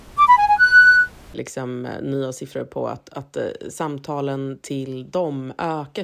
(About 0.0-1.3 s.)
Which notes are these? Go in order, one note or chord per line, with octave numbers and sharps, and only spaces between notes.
D6
B5
G#5
G#5
F#6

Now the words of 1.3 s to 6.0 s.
liksom, eh, nya siffror på att, att samtalen till dem ökar